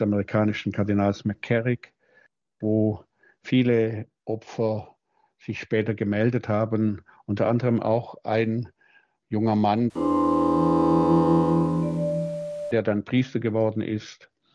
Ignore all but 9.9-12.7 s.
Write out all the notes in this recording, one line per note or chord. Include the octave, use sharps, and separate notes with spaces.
E2 D4 C5 C6
E3
D5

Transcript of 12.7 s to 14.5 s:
der dann Priester geworden ist